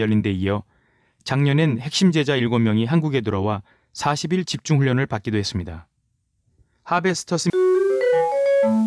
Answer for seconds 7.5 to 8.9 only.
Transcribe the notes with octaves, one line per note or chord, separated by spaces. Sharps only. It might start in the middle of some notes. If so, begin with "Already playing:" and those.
F#4
G4
C5
B4
G#5
C#5
C#5
A3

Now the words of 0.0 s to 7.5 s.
열린 데 이어 작년엔 핵심 제자 7명이 한국에 들어와 40일 집중 훈련을 받기도 했습니다. 하베스터스